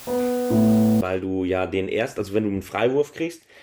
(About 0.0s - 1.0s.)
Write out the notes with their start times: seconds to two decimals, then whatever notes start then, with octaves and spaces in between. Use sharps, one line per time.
0.07 B3
0.50 A2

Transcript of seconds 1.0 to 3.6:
Weil du ja den erst, also wenn du einen Freiwurf kriegst,